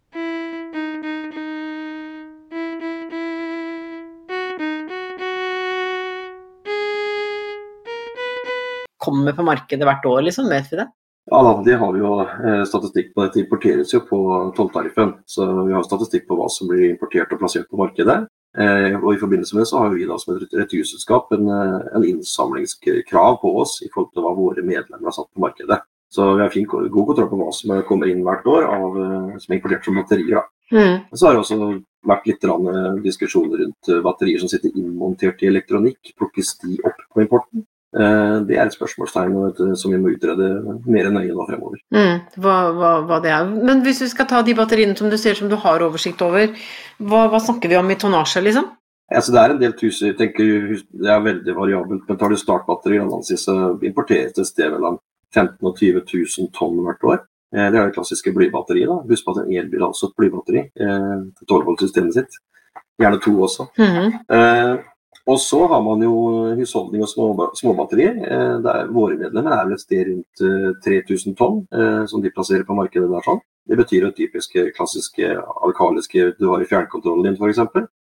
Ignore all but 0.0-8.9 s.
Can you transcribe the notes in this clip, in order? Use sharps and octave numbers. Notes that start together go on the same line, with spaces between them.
E4
D#4
D#4
D#4
E4
E4
E4
F#4
D#4
F#4
F#4
G#4
A#4
B4
B4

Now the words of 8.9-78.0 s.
kommer på markedet hvert år, liksom? Vet vi det? Ja, da, Det har vi jo eh, statistikk på. Dette importeres jo på tolltariffen. Så vi har statistikk på hva som blir importert og plassert på markedet. Eh, og I forbindelse med det så har vi da som et returselskap en, eh, en innsamlingskrav på oss i forhold til hva våre medlemmer har satt på markedet. Så vi har fin, god kontroll på hva som kommer inn hvert år av, som er importert som batterier. Mm. Så har det også vært litt diskusjoner rundt batterier som sitter innmontert i elektronikk. Plukkes de opp på importen? Eh, det er et spørsmålstegn som vi må utrede mer nøye nå fremover. Mm, hva, hva, hva, det er. Men hvis vi skal ta de batteriene som du ser som du har oversikt over, hva, hva snakker vi om i tonnasje, liksom? Altså, det er en del tusen, jeg tenker det er veldig variabelt. Men tar du startbatteri, så importeres det et sted mellom 15 og 20 000 tonn hvert år. Eh, det er det klassiske blybatteriet. da. Husk på at en elbil har også et blybatteri. 12-volt-systemet eh, sitt. Gjerne to også. Mm -hmm. Og så har man jo husholdning og små, småbatterier. Eh, der våre medlemmer er vel et sted rundt 3000 eh, tonn eh, som de plasserer på markedet der. sånn. Det betyr jo typiske klassiske alkaliske du har i fjernkontrollen din f.eks.